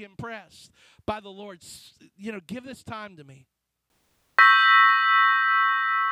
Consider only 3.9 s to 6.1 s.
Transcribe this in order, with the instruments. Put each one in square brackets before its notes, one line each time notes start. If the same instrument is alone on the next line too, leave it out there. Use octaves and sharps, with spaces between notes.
[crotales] C#6 E6 G6 A#6 B6